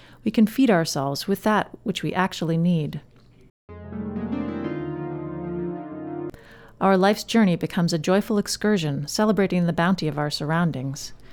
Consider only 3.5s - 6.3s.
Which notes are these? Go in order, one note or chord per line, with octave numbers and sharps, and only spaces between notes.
F2 G#3
C3
G3 A3
D#3
F#3 G#3 A#3
F#3 C4 D4
D#3 D4 E4
D3 D#4 F4
D#2
F3
D3
D#2
F3
D3
D3
F#2
D3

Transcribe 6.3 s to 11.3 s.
Our life's journey becomes a joyful excursion, celebrating the bounty of our surroundings,